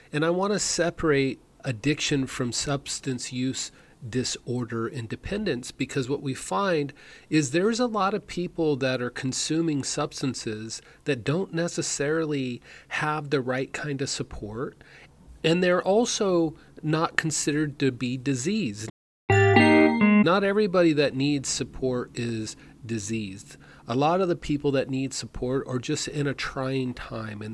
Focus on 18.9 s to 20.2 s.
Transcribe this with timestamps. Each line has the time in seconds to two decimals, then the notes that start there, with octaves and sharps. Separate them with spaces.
19.30 G#2 G4 F5 A6
19.56 A#3 D#4 G4 C7
20.01 G#3